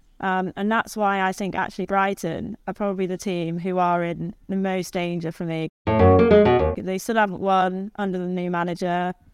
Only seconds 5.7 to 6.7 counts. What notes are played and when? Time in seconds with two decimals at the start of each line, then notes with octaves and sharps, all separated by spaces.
5.87 A2
5.99 F#2
6.19 A#3
6.31 G#3
6.45 B2
6.59 D#2